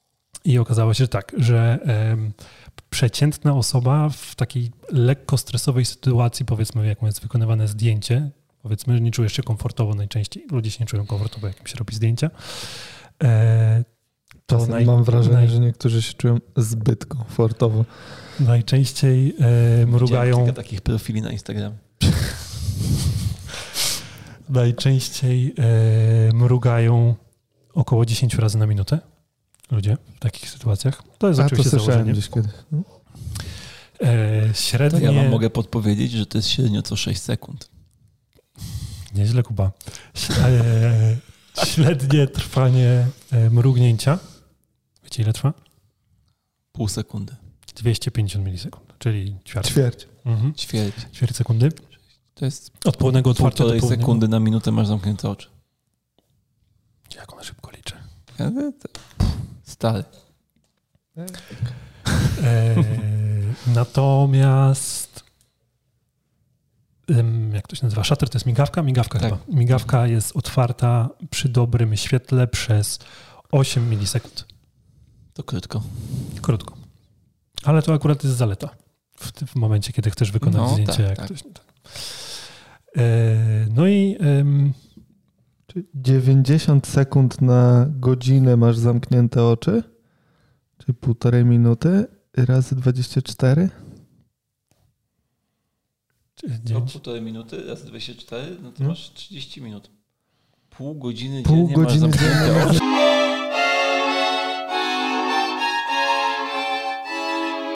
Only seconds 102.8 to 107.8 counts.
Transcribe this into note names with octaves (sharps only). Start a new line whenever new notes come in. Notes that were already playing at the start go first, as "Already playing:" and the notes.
Already playing: C4 D#4 G#4
D5 E5
C#4 F#4 A4 D#5 F5
E5 F#5
C4 D#4 F#4 A4 F#5 G#5
G5 A5
G#5 A#5
C#4 F4 A4 G#5 A#5
G5 A5
C#4 E4 G#4 A5 B5